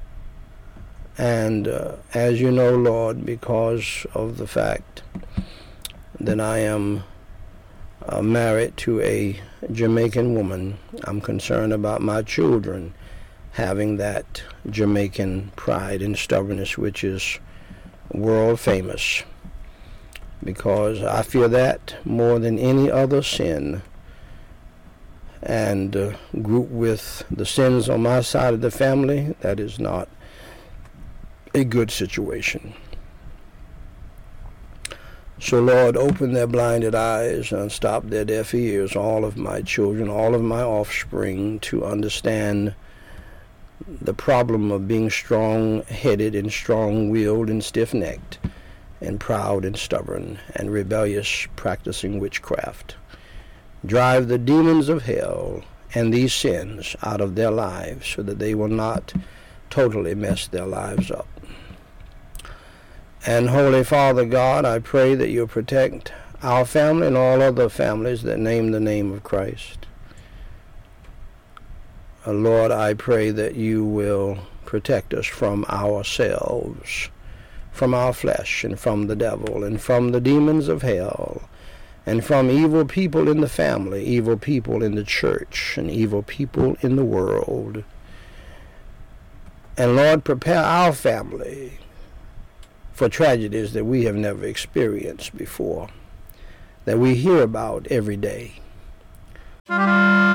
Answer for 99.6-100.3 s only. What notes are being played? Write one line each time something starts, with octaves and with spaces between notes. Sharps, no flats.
G3 F4
G4
F4